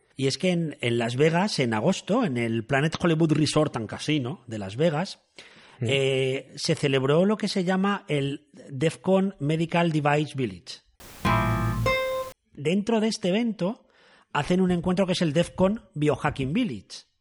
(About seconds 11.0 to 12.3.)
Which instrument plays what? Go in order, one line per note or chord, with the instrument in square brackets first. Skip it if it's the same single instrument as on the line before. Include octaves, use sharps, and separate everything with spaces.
[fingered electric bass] A1 A#2 G3 [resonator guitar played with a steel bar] E3 F3
[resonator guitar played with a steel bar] C5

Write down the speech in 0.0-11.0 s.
Y es que en, en Las Vegas, en agosto, en el Planet Hollywood Resort and Casino de Las Vegas, eh, se celebró lo que se llama el DEFCON Medical Device Village.